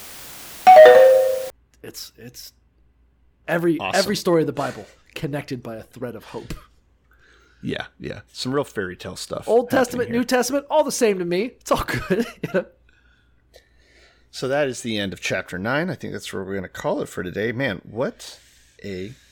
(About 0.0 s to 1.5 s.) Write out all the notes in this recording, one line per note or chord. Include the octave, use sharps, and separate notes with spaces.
F#5
D#5
B4
C5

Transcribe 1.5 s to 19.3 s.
It's it's every Awesome. every story of the Bible connected by a thread of hope. Yeah, yeah. Some real fairy tale stuff. Old Testament, here. New Testament, all the same to me. It's all good. you know? So that is the end of chapter nine. I think that's where we're going to call it for today. Man, what a